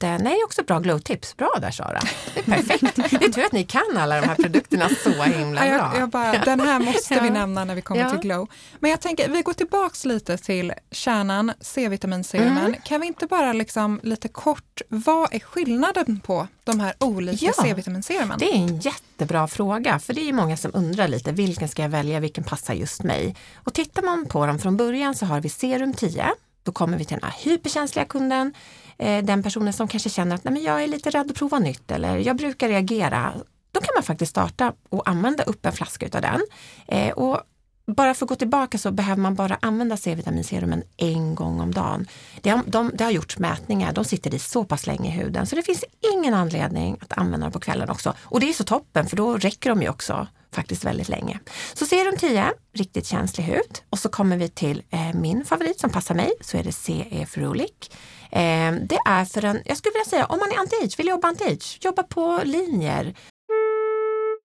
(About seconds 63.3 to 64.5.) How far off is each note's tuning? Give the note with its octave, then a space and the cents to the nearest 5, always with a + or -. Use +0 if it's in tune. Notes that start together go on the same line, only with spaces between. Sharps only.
A4 -15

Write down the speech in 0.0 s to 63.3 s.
eh, nej, också bra glow-tips. Bra där Sara. Det är perfekt. det är tur att ni kan alla de här produkterna så himla bra. Jag, jag bara, den här måste vi nämna när vi kommer ja. till glow. Men jag tänker, vi går tillbaks lite till kärnan, C-vitaminserumen. Mm. Kan vi inte bara liksom lite kort, vad är skillnaden på de här olika ja, C-vitaminserumen? Det är en jättebra fråga, för det är många som undrar lite, vilken ska jag välja, vilken passar just mig? Och tittar man på dem från början så har vi serum 10, då kommer vi till den här hyperkänsliga kunden, eh, den personen som kanske känner att Nej, men jag är lite rädd att prova nytt eller jag brukar reagera. Då kan man faktiskt starta och använda upp en flaska utav den. Eh, och bara för att gå tillbaka så behöver man bara använda C-vitaminserumen en gång om dagen. Det har, de, det har gjorts mätningar, de sitter i så pass länge i huden så det finns ingen anledning att använda dem på kvällen också. Och det är så toppen för då räcker de ju också faktiskt väldigt länge. Så serum 10, riktigt känslig hud. Och så kommer vi till eh, min favorit som passar mig, så är det CE Ferulic. Eh, det är för en, jag skulle vilja säga om man är anti-age, vill jobba anti-age, jobba på linjer,